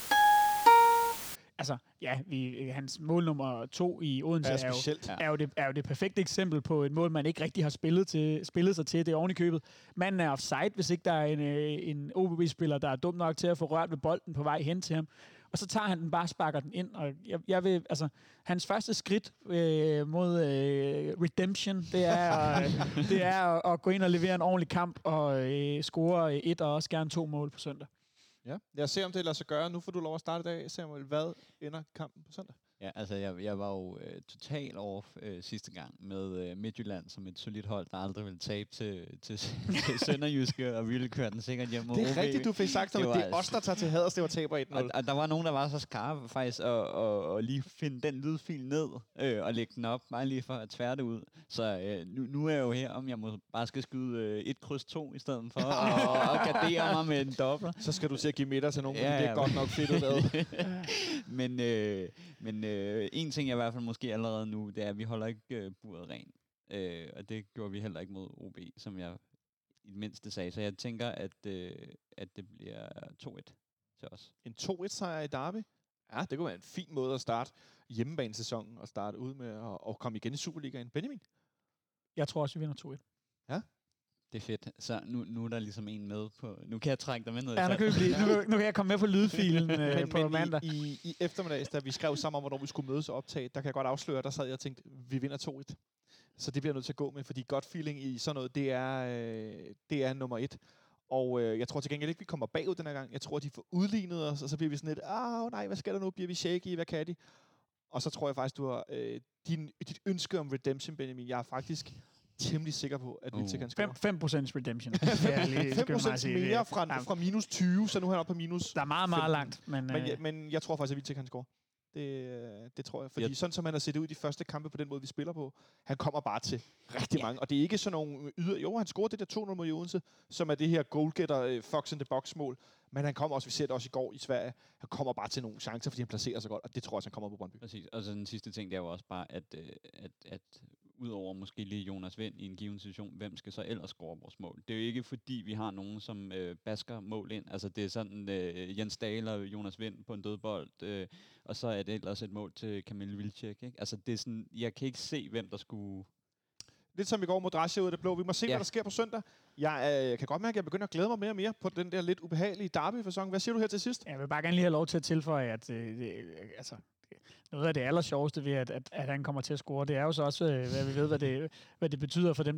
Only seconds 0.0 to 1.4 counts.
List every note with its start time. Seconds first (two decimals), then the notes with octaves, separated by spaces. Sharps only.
0.11 G#5
0.66 A#4